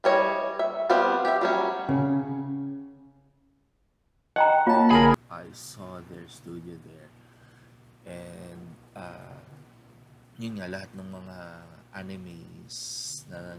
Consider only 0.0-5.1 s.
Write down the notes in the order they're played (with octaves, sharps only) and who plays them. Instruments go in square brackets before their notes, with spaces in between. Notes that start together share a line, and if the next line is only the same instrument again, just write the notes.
[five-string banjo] E3 G3 C#5 D#5
E5
G3 B3 C4 G4 F5
G4 E5
F#3 G3 C#4
[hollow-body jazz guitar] C#3
[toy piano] D#5 G5 A#5 [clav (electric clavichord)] F#5
[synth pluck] A#3 A5 [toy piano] F4 C#5 F5
[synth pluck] B1 D3 G#5 [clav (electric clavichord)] G#4 A#4 [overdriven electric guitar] B5